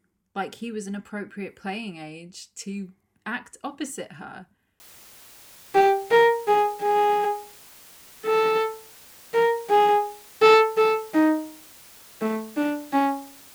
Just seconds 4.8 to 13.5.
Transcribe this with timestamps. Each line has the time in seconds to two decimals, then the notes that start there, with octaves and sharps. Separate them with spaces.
5.75 G4
6.11 A#4
6.47 G#4
6.83 G#4
8.26 A4
9.34 A#4
9.70 G#4
10.42 A4
10.77 A4
11.14 D#4
12.21 A3
12.57 D4
12.92 C#4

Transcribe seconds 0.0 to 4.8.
like he was an appropriate playing age to act opposite her.